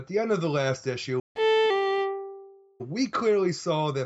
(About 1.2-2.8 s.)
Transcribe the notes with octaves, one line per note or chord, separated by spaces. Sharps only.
A4
G4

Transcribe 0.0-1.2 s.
at the end of the last issue,